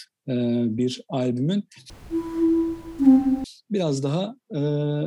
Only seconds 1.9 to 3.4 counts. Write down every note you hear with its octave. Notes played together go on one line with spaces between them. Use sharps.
E4
C#4
C4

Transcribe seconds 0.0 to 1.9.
e, bir albümün